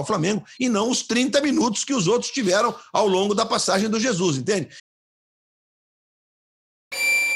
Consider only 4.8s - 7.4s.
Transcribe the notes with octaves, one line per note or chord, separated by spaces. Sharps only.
D7